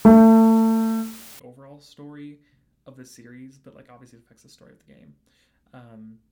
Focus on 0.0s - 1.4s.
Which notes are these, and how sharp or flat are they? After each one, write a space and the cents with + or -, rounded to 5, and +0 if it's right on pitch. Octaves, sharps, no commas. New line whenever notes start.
A3 +30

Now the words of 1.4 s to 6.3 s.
overall story of the series, but like obviously it affects the story of the game. Um,